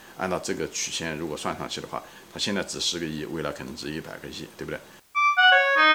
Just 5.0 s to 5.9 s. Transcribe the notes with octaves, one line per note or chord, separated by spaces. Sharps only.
D6
F#5
C#5
D#4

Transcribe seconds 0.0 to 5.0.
按照这个曲线如果算上去的话，它现在值十个亿，未来可能值一百个亿，对不对？